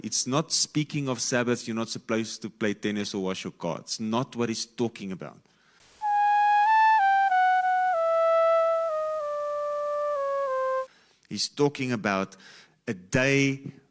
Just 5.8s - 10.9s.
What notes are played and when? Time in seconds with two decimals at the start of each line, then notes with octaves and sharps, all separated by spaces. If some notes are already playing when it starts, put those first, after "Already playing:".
6.04 G#5
6.66 A5
6.99 G5
7.30 F#5
7.62 F#5
7.94 E5
8.89 D#5
9.20 D5
10.16 C#5
10.47 C5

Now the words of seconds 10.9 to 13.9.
He's talking about a day